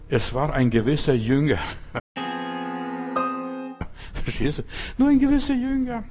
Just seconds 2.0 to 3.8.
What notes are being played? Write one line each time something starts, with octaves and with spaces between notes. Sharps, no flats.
F3 B3 C4 G#4
C5 D#6